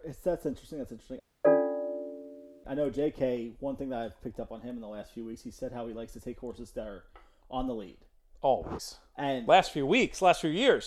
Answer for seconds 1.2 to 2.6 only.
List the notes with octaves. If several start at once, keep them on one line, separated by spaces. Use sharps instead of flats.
C#4 D4 F4 A4 D5